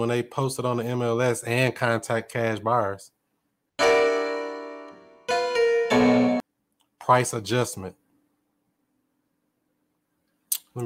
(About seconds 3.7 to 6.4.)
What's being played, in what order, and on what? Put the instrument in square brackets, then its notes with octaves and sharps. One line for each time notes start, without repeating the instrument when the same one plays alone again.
[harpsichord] D4 E4 F#4 G4 A#4 D5
F4 B4
A#4
B1 G#2 B2 C#5 A5